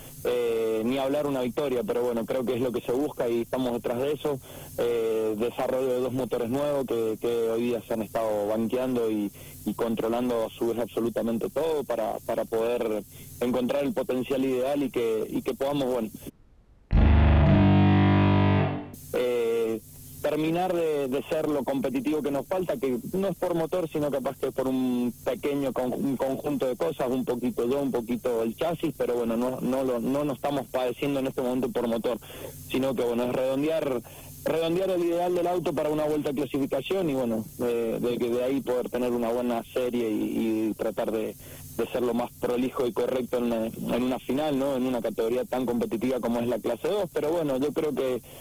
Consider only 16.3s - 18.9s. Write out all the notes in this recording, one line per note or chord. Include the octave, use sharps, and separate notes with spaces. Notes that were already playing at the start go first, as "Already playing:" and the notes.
G1 D2
G2 D3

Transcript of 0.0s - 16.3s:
Eh, ni hablar una victoria, pero bueno, creo que es lo que se busca y estamos detrás de eso. Eh, desarrollo de dos motores nuevos que, que hoy día se han estado banqueando y, y controlando a su vez absolutamente todo para, para poder encontrar el potencial ideal y que, y que podamos, bueno,